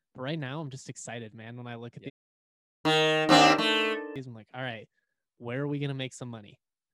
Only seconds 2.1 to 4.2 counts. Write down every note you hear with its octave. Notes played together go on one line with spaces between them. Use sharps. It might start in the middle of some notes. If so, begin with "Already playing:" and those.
D#3
D#2 C4 D4
A3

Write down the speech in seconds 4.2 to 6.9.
these, I'm like, all right, where are we going to make some money?